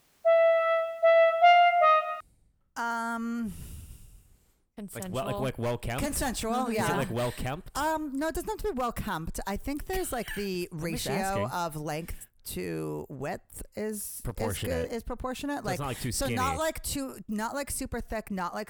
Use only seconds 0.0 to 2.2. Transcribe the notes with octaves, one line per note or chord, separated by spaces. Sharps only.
E5
E5
F5
D#5